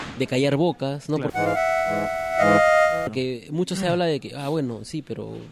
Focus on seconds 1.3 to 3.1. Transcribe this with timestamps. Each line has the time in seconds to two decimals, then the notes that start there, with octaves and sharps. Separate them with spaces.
1.35 G#2 E3 G#3 F#5
1.45 F5
1.55 E5 F#5
1.87 G#2 E3 G#3
2.38 G#2 E3 G#3 D#5 F5
2.91 E3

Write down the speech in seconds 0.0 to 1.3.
de callar bocas, ¿no? Claro.